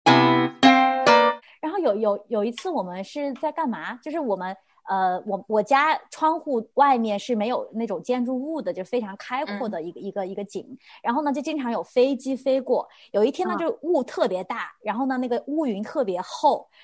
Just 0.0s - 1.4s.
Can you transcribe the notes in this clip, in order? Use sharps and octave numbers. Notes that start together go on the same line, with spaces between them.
C3 B3 E4 G#5
C4 C5 F5 G5
A#3 B4 D5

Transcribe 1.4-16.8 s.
然后有有有一次我们是在干嘛？就是我们。呃，我我家窗户外面是没有那种建筑物的，就非常开阔的一个一个一个景。然后呢，就经常有飞机飞过。有一天呢，就雾特别大，然后呢，那个乌云特别厚。